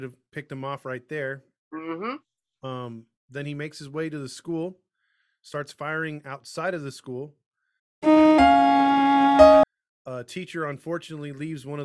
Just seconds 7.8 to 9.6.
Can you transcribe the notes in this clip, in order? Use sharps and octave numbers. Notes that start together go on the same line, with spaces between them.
D#4
C#4 F5
D#5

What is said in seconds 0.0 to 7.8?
have picked him off right there. Mm-hmm. Um, then he makes his way to the school, starts firing outside of the school.